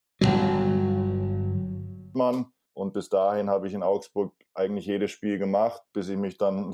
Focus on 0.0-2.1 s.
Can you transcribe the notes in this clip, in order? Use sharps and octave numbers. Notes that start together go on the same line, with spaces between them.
G1 D#2 F#3